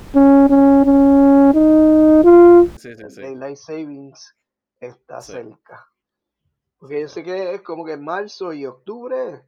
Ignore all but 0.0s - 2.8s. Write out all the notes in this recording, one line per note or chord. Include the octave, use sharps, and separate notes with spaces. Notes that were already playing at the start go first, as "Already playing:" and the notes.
C#4
C#4
C#4
D#4
F4